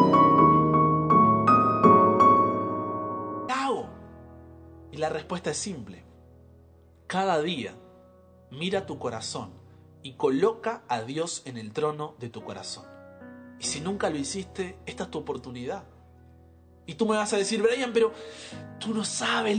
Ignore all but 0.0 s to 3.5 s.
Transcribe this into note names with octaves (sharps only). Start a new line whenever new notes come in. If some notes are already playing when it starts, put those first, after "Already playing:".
Already playing: F#2 D#3 F#3 A3 B5
C#6
D#2 D#3 G#3 C#6
C#6
A2 F#3 A3 C#6
D#6
G#2 F#3 A3 C#6
C#6